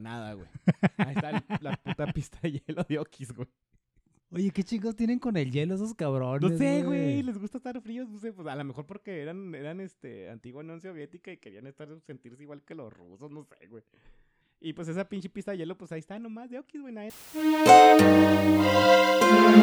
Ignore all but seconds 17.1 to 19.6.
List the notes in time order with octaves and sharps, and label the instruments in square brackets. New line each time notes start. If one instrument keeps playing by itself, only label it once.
[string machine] D#4
[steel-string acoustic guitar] A4 C5 F#5
G2
[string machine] C5 F5 B5
[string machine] G#3 A3 F5 [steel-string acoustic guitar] F4 C5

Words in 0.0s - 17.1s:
nada, güey. Ahí está la puta pista de hielo de Okis, güey. Oye, ¿qué chicos tienen con el hielo esos cabrones? No sé, güey, les gusta estar fríos, no sé, pues a lo mejor porque eran, eran este, antigua Unión Soviética y querían estar, sentirse igual que los rusos, no sé, güey. Y pues esa pinche pista de hielo, pues ahí está nomás de Okis, güey, nadie